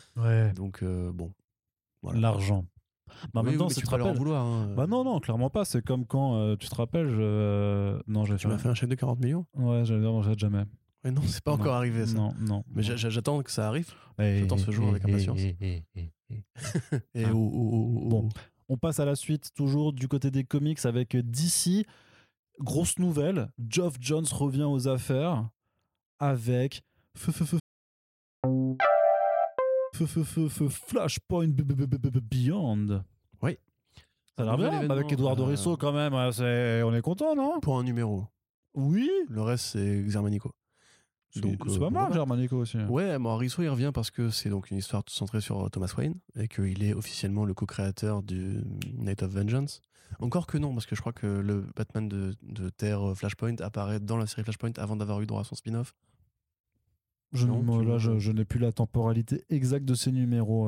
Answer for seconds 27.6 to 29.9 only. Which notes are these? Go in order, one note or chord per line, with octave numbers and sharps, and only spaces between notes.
C3
D5 E5 F5 G5
C5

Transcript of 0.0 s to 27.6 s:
Ouais. Donc, euh, bon. Voilà. Bah, Oui, maintenant, oui, mais si tu te en vouloir. hein. Bah non, non, clairement pas. C'est comme quand, euh, tu te rappelles, je... euh, Non, j'ai Tu m'as fait un chèque de 40 millions Ouais, j'allais dire, j'arrête jamais. Ouais, non, c'est pas encore arrivé ça. Non, non. Mais j'a- j'a- j'attends que ça arrive. J'attends ce jour avec impatience. Et Ah. oh, oh, oh, oh. Bon. On passe à la suite, toujours du côté des comics avec DC. Grosse nouvelle, Geoff Jones revient aux affaires avec